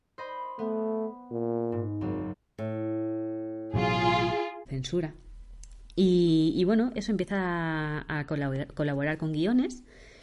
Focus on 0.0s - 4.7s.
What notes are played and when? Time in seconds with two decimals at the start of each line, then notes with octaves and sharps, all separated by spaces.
0.18 C5 D#5 B5
0.59 A3 B3
1.31 A#2
1.72 G#2
2.01 G#1 C#2 F#2 F#3
2.59 A2
3.74 A1 B2 F#3 F4 G#4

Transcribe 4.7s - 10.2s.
censura. Y, bueno, eso empieza a, colaborar, con guiones,